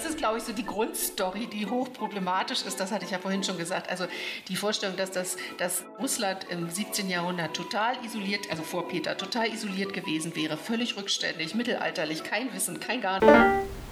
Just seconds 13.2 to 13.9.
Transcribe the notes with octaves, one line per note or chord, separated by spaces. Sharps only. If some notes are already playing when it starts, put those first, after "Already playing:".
A3
D4
A#3
G4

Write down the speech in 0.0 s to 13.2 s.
ist, glaube ich, so die Grundstory, die hochproblematisch ist. Das hatte ich ja vorhin schon gesagt. Also die Vorstellung, dass, das, dass Russland im 17. Jahrhundert total isoliert, also vor Peter, total isoliert gewesen wäre, völlig rückständig, mittelalterlich, kein Wissen, kein gar